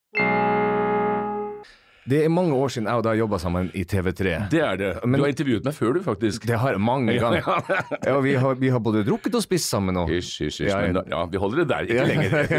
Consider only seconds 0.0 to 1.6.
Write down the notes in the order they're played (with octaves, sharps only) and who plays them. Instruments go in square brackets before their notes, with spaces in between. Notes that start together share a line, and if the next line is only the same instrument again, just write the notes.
[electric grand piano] B1 C7 E7 [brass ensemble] G#3 G#4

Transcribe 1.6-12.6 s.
Det er mange år siden jeg og deg jobba sammen i TV3. Det er det. Men- du har intervjuet meg før, du, faktisk. Det har jeg mange ganger. Ja, vi, har, vi har både drukket og spist sammen. Og, Hysj, hysj, hysj. Ja, Men ja, vi holder det der. Ikke lenger.